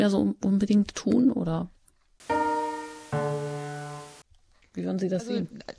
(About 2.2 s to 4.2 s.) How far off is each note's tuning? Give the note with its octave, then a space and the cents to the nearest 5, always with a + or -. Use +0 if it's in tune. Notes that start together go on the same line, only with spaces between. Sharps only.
D#4 -35 A#4 +0 D5 +30
D3 +0 A4 -40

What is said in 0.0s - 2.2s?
mehr so unbedingt tun oder